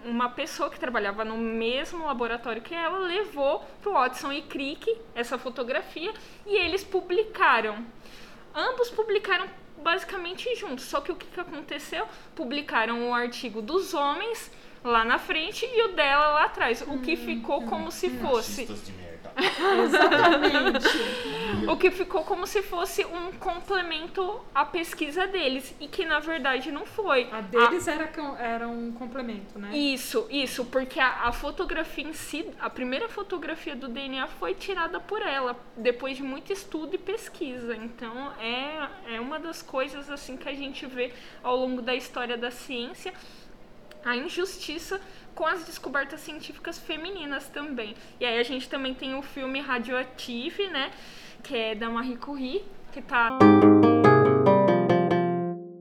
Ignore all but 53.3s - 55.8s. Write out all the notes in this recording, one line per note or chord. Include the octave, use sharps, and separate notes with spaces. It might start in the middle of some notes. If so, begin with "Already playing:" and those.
Already playing: C4
G#2 G4
G#2
A#3
C3 G#4
C3
G3
F3
F3
F3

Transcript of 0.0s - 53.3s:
uma pessoa que trabalhava no mesmo laboratório que ela levou pro Watson e Crick essa fotografia e eles publicaram. Ambos publicaram basicamente juntos, só que o que, que aconteceu? Publicaram o artigo dos homens lá na frente e o dela lá atrás, o que ficou como se fosse de merda. Exatamente. o que ficou como se fosse um complemento à pesquisa deles e que na verdade não foi. A deles era, com- era um complemento, né? Isso, isso, porque a, a fotografia em si, a primeira fotografia do DNA foi tirada por ela, depois de muito estudo e pesquisa. Então é, é uma das coisas assim que a gente vê ao longo da história da ciência a injustiça com as descobertas científicas femininas também. E aí a gente também tem o filme Radioactive, né? Que é da Marie Curie, que tá